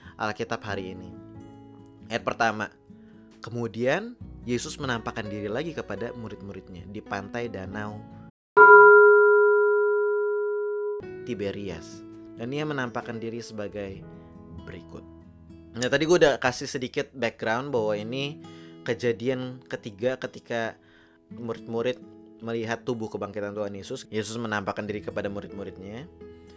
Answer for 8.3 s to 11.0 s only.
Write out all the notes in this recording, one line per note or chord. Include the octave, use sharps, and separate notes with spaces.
G#4 B5 F6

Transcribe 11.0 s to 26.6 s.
Tiberias. Dan ia menampakkan diri sebagai berikut. Nah tadi gue udah kasih sedikit background bahwa ini kejadian ketiga ketika murid-murid melihat tubuh kebangkitan Tuhan Yesus, Yesus menampakkan diri kepada murid-muridnya